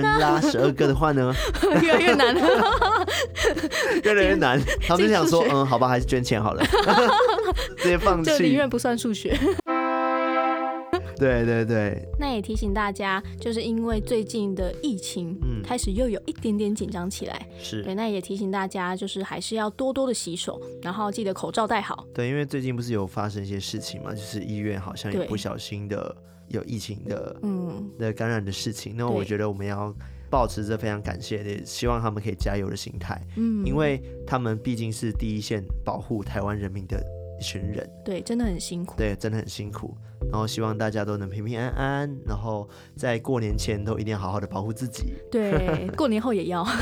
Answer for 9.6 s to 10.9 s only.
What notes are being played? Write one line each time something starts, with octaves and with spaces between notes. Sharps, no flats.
C4 E4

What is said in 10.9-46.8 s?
对对对。那也提醒大家，就是因为最近的疫情，嗯，开始又有一点点紧张起来。是。对，那也提醒大家，就是还是要多多的洗手，然后记得口罩戴好。对，因为最近不是有发生一些事情嘛，就是医院好像也不小心的有疫情的，嗯，的感染的事情。那我觉得我们要。抱持着非常感谢的，希望他们可以加油的心态，嗯，因为他们毕竟是第一线保护台湾人民的一群人，对，真的很辛苦，对，真的很辛苦。然后希望大家都能平平安安，然后在过年前都一定要好好的保护自己，对，过年后也要，